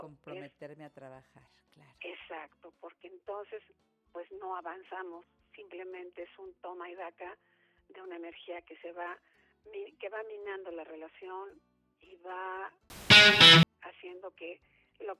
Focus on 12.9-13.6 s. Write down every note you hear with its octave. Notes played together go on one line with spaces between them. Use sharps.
G#3
E3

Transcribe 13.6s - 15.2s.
haciendo que lo